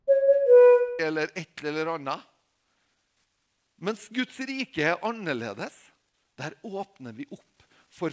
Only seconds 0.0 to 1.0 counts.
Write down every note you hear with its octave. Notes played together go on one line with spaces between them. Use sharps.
C#5
C#5
B4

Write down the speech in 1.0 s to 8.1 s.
eller et eller annet. Mens Guds rike er annerledes. Der åpner vi opp for